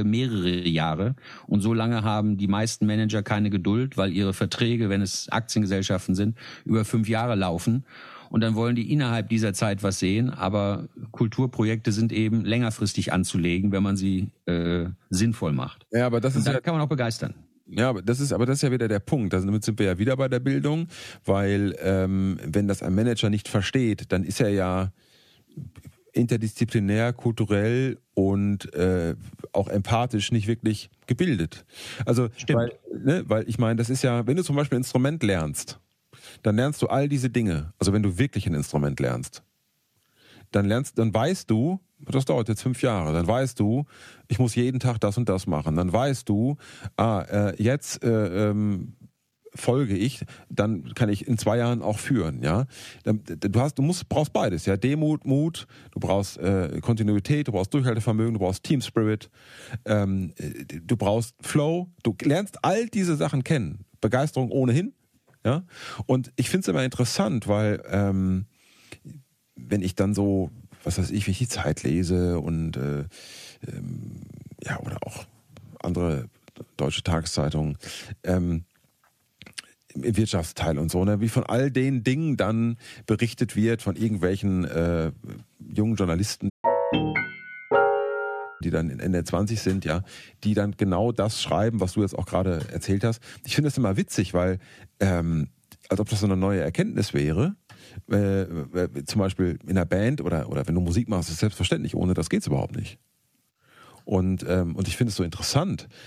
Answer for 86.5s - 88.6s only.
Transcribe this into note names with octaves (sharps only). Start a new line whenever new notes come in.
B4 C#5 E5 A5 A#5
D#1 D#3 E7 G7
F#6 C7 C#7
G#4 A#4 C#5 G5 E6 F6